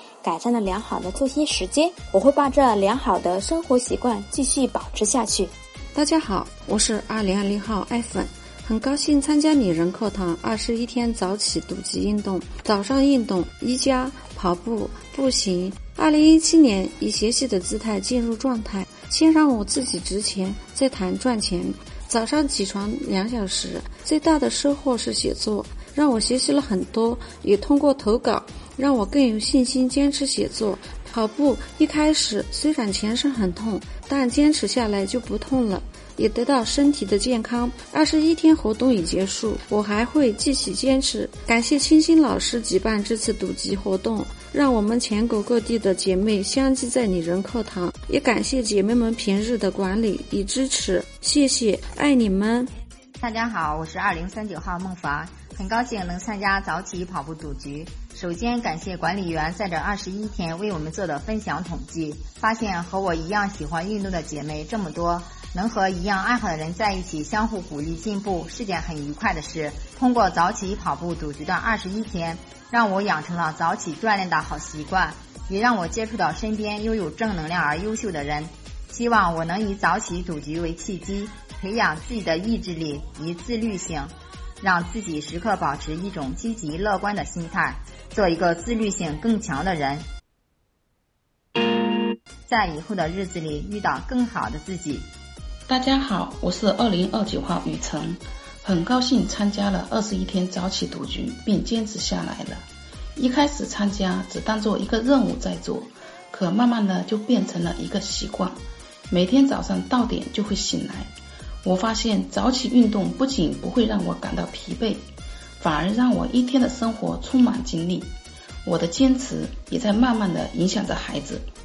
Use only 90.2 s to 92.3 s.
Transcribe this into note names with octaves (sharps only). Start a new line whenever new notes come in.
G#3 A#3 F4 A#4